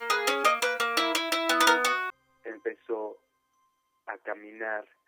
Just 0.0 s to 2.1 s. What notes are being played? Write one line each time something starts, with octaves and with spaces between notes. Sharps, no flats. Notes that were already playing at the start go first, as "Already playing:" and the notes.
Already playing: A#3
G#4 B4
C#4 C#5
A#3 D#5
A#3 B4
A#3
E4
E4
E4
B3
B4
B3 A#4
F#4